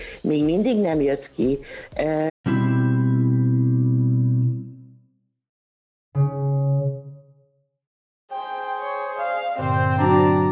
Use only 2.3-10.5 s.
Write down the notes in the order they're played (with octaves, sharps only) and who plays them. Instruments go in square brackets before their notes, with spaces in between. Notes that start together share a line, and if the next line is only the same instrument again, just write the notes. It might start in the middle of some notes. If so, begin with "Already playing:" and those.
[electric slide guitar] B2 G3 C4 E4
[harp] C#3
[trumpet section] G#4 C5 [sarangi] G5
[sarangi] C#5
[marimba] D5 [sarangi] F5
[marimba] G2 A#2 D3 [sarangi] C4 [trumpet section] C5
[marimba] F#3 F#4 [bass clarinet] D4 [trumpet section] D5 A#5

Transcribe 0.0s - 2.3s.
még mindig nem jött ki,